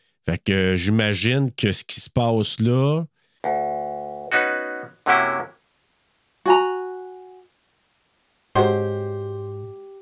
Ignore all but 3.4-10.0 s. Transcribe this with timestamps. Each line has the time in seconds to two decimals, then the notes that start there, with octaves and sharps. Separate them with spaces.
3.44 D2
4.32 B3 C#4 D#4 F#4
5.06 F#2 C3 F#3 A#3 C#4 E4
6.46 F#4 G#5 A#5
8.55 G#2 F#3 G#3 C4 G4 C5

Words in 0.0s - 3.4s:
Fait que euh, j'imagine que ce qui se passe là,